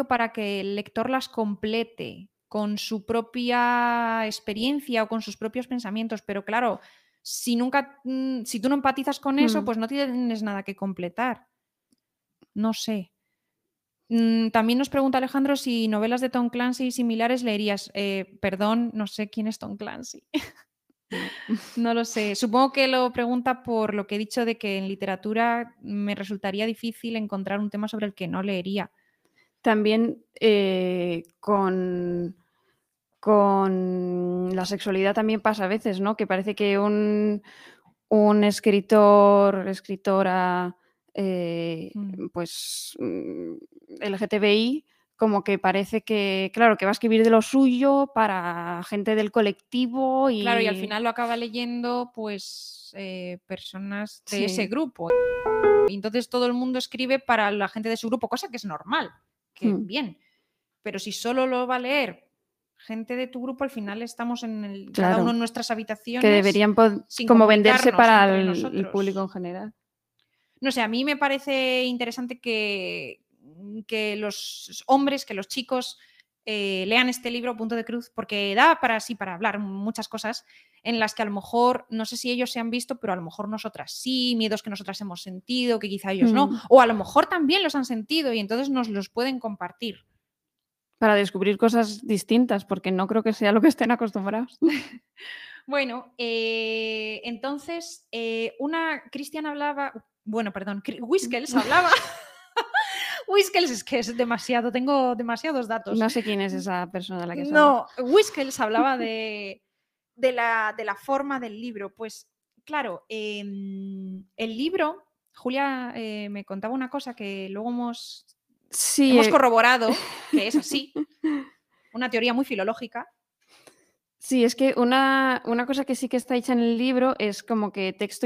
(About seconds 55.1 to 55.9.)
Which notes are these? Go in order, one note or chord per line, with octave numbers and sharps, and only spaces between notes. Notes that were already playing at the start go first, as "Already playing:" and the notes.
Already playing: B4
A4
G#4